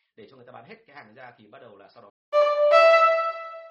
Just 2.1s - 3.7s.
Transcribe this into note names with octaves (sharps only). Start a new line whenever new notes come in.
D5
E5